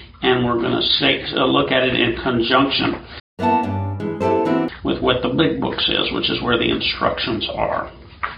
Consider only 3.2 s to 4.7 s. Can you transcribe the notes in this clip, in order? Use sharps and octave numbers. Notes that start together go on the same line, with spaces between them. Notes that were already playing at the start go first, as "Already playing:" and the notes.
A#3 B3 E4 F#5 A5
G2 C#4 D4
E3 G#3
B3 E4 G4 A4 C5
E3 B3 C4 D4 E4 F#4